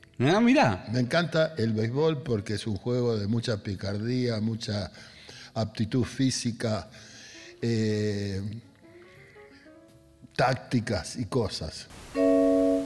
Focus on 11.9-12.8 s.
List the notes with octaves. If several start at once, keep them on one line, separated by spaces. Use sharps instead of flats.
C#4 A#4 C#5 E5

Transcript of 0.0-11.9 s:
Ah, mirá. Me encanta el béisbol porque es un juego de mucha picardía, mucha aptitud física, eh, tácticas y cosas.